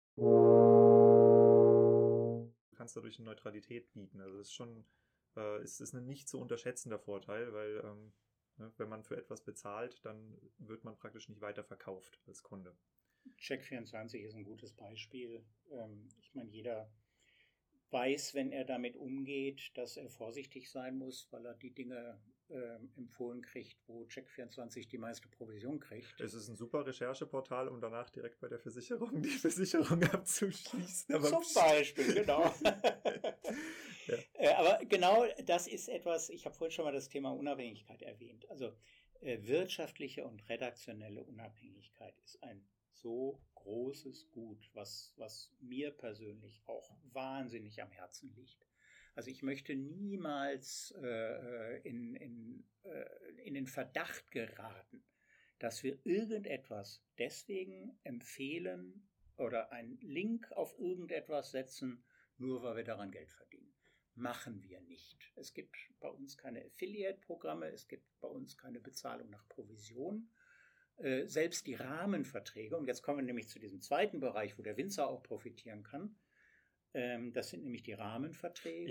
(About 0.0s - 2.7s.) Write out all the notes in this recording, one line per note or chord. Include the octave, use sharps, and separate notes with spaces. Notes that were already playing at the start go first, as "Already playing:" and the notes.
A#2 G#4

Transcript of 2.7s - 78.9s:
kannst dadurch eine Neutralität bieten? Also das ist schon, äh, ist, ist ein nicht zu unterschätzender Vorteil, weil ähm, ne, wenn man für etwas bezahlt, dann wird man praktisch nicht weiter verkauft als Kunde. Check24 ist ein gutes Beispiel. Ähm, ich meine, jeder, weiß, wenn er damit umgeht, dass er vorsichtig sein muss, weil er die Dinge äh, empfohlen kriegt, wo Check24 die meiste Provision kriegt. Es ist ein super Rechercheportal, um danach direkt bei der Versicherung die Versicherung abzuschließen. Aber Zum Beispiel, genau. ja. äh, aber genau das ist etwas, ich habe vorhin schon mal das Thema Unabhängigkeit erwähnt. Also äh, wirtschaftliche und redaktionelle Unabhängigkeit ist ein so großes Gut, was, was mir persönlich auch wahnsinnig am Herzen liegt. Also ich möchte niemals äh, in, in, äh, in den Verdacht geraten, dass wir irgendetwas deswegen empfehlen oder einen Link auf irgendetwas setzen, nur weil wir daran Geld verdienen. Machen wir nicht. Es gibt bei uns keine Affiliate-Programme, es gibt bei uns keine Bezahlung nach Provision. Äh, selbst die Rahmenverträge, und jetzt kommen wir nämlich zu diesem zweiten Bereich, wo der Winzer auch profitieren kann, ähm, das sind nämlich die Rahmenverträge.